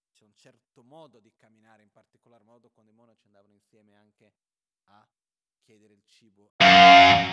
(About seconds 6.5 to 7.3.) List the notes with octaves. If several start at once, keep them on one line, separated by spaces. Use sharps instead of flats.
F#2 F5